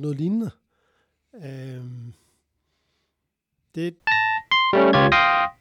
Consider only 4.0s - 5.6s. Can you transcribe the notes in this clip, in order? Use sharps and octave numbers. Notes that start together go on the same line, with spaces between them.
A5 A#6
C6
G3 A3 C#4
C#2 F4 G4 C#5 G#6
F5 G5 C6 D#6 A#6